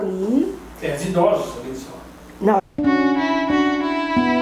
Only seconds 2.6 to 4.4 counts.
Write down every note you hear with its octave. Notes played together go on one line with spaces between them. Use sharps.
D4
C#4 F#4
E4
D4 F#4
E4
B3